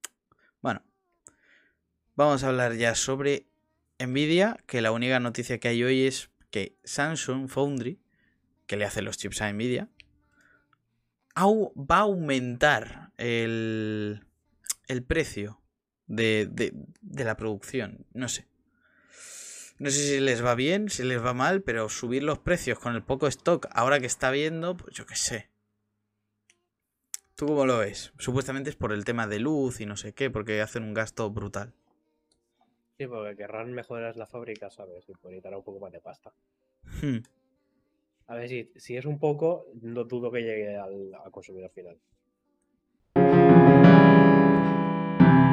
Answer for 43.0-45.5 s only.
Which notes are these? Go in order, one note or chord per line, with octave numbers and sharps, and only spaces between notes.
C#3 F3
C#3 F3
C3 E3
C#3 F3
E3 G3
C3 E3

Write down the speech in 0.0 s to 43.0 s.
Bueno, Vamos a hablar ya sobre Nvidia que la única noticia que hay hoy es que Samsung Foundry, que le hace los chips a Nvidia, va a aumentar el, el precio de, de, la producción. No sé. No sé si les va bien, si les va mal, pero subir los precios con el poco stock ahora que está viendo, pues yo qué sé. ¿Tú cómo lo ves? Supuestamente es por el tema de luz y no sé qué, porque hacen un gasto brutal. Sí, porque querrán mejorar la fábrica, ¿sabes? Y necesitará un poco más de pasta. Hmm. A ver, si, si es un poco, no dudo que llegue al, consumidor final.